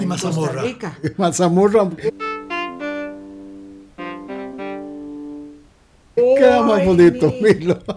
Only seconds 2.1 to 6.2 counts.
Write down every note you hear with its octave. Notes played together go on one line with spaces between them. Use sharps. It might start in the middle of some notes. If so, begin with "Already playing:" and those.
Already playing: G2
A4
F4
F2
G2 D4
G2 F3
C3 G3
C3
D3 G3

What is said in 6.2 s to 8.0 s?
queda más bonito, mi- Milo.